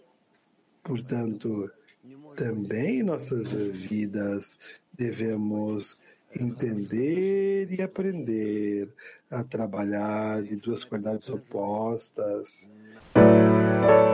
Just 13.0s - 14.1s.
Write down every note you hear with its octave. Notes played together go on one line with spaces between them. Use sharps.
A2 F#3 A3 B4 D5
D5
A4 C#5